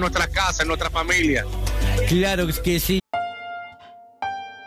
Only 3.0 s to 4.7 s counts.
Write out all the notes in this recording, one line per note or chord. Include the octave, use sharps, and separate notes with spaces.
F5
G5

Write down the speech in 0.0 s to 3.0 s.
nuestra casa, en nuestra familia. Claro que sí,